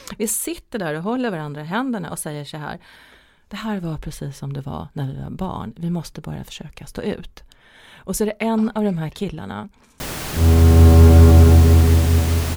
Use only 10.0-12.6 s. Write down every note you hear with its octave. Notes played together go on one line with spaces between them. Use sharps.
F1 E2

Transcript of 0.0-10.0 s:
Vi sitter där och håller varandra i händerna och säger så här, det här var precis som det var när vi var barn, vi måste bara försöka stå ut. Och så är det en av de här killarna